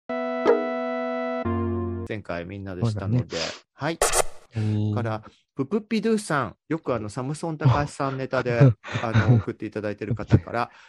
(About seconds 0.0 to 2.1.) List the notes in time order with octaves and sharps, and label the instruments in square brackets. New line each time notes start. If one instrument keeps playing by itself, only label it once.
[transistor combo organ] B3 E5
[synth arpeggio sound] D#4 G#4 A#4
[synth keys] F#2 A#3 F4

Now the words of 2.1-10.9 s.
前回みんなでしたので、はい。うんから、ププッピドゥさん、よくあの、サムソン高橋さんネタで、あの、送っていただいている方から、